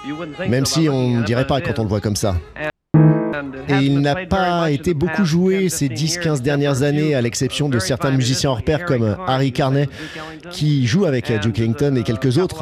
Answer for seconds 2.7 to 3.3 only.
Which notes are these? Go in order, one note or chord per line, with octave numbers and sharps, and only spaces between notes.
D#3 E3 A3 D#4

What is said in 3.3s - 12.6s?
Et il n'a pas été beaucoup joué ces 10-15 dernières années, à l'exception de certains musiciens hors pair comme Harry Carney, qui joue avec Duke Ellington et quelques autres.